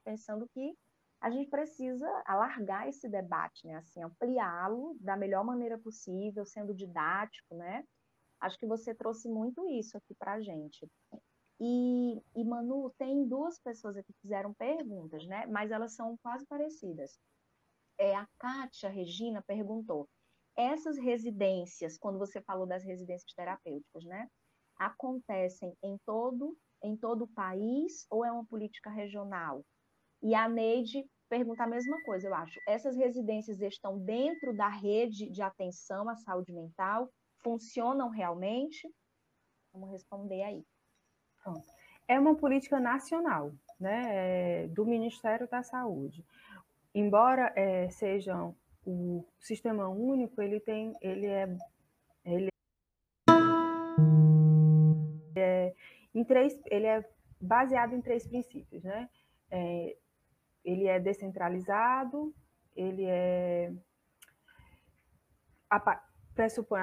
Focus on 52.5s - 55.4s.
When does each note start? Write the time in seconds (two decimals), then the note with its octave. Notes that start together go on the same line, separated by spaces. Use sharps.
53.28 E4
53.98 D#3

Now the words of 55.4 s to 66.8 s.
é em três, ele é baseado em três princípios, né? É, ele é descentralizado, ele é pressupõe